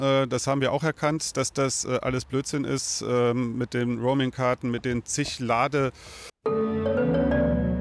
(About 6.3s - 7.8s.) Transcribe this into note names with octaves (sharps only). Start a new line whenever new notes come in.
F#2 D3 A3 A4
C#5
D2 C#3 E3 B3 B4
C#5
D5
B2 F#3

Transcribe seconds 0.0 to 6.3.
äh, Das haben wir auch erkannt, dass das äh, alles Blödsinn ist ähm, mit den Roaming-Karten, mit den zig Ladekarten,